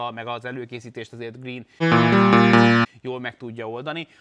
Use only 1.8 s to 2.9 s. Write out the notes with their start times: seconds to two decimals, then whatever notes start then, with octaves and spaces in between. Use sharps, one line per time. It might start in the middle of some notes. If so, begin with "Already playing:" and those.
Already playing: E3
1.92 A#2
2.12 G3
2.33 A#2
2.53 A#2